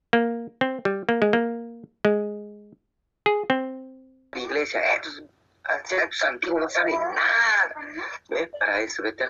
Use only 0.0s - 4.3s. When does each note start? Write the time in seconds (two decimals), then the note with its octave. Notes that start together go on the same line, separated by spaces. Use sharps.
0.13 A#3
0.61 C4
0.85 G3
1.09 A#3
1.22 G#3
1.33 A#3
2.05 G#3
3.26 G#4
3.50 C4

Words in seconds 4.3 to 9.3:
la iglesia, eh, pues, antiguo no sabe nada. ¿Ves? Para eso, te das